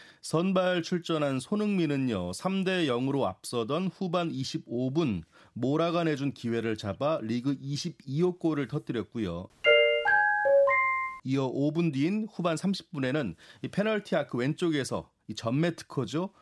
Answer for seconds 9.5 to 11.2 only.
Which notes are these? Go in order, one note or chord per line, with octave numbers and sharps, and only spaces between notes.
A#4 D5 F6 C7 F7
G#5 G6 G#6
C#5
C6 A#6 C7